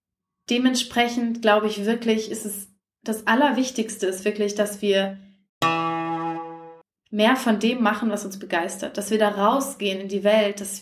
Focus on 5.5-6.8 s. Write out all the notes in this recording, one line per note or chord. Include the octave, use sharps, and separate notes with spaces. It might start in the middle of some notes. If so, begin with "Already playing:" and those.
E3